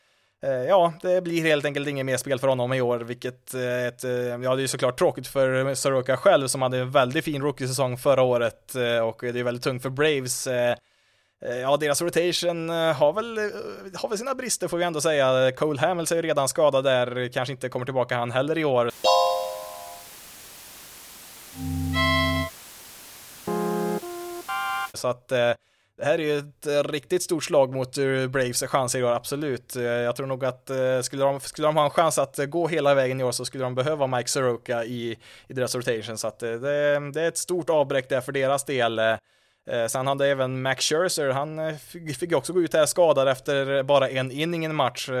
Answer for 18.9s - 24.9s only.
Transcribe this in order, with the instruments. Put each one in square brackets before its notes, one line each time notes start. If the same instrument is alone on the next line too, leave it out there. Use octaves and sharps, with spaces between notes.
[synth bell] C5 D#5 F5 G#5 B5 C6
[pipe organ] F2 D#3 C4
[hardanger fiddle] E5 C6
[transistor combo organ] F3 G#3 F4 G#4 C5
F4
G5 C6 D6 F6